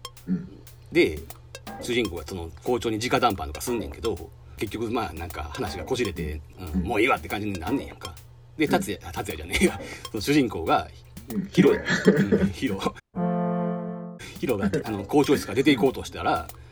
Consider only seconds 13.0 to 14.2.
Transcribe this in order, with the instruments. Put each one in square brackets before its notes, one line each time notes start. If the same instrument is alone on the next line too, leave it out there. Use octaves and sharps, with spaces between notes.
[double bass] F3 A3